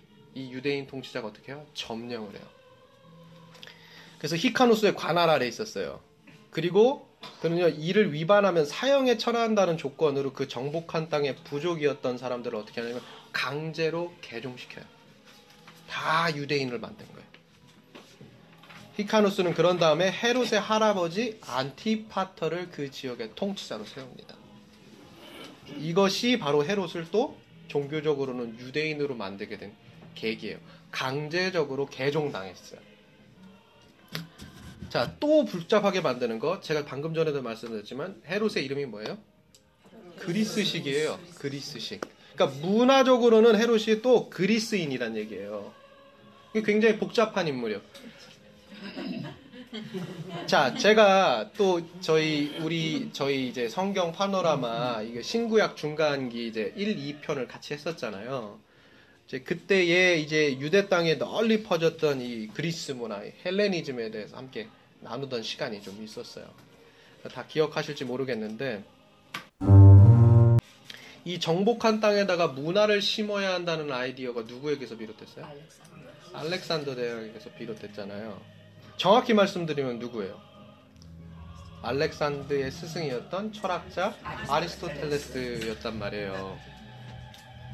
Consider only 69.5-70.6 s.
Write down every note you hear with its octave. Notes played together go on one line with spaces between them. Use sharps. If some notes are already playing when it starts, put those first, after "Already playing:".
G2
A#2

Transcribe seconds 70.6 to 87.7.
이 정복한 땅에다가 문화를 심어야 한다는 아이디어가 누구에게서 비롯됐어요? 알렉산더. 알렉산더 대왕에게서 비롯됐잖아요. 정확히 말씀드리면 누구예요? 알렉산더의 스승이었던 철학자 아리스토텔레스였단 말이에요.